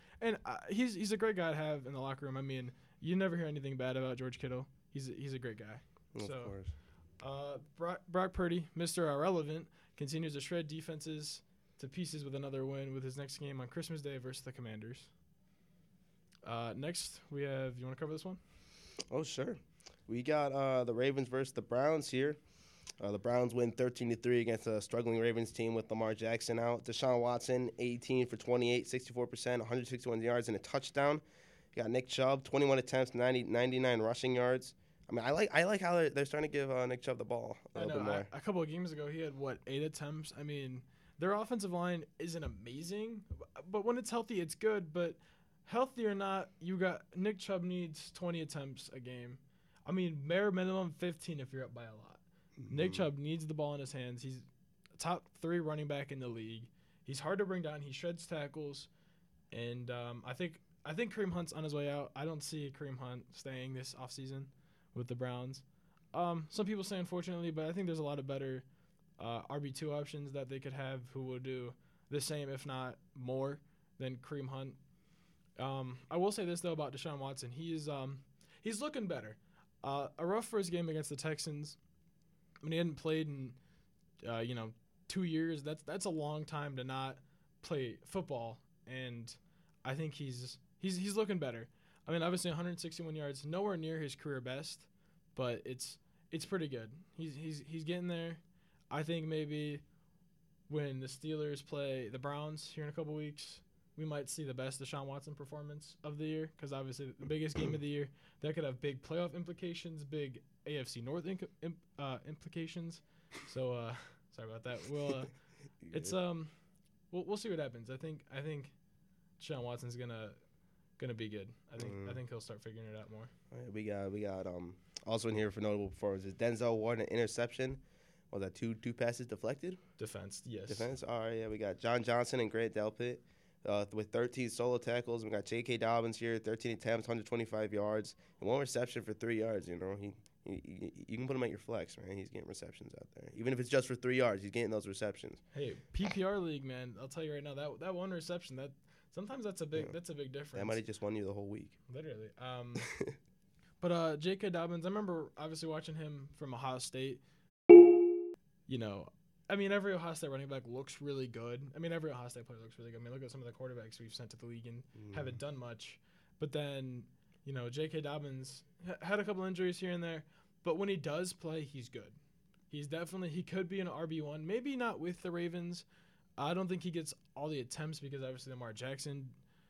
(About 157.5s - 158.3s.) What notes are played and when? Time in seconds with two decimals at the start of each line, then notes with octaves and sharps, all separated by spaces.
157.69 F4 G#4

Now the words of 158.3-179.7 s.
You know, I mean, every Ohio State running back looks really good. I mean, every Ohio State player looks really good. I mean, look at some of the quarterbacks we've sent to the league and Mm. haven't done much. But then, you know, J.K. Dobbins ha- had a couple injuries here and there. But when he does play, he's good. He's definitely he could be an RB one, maybe not with the Ravens. I don't think he gets all the attempts because obviously Lamar Jackson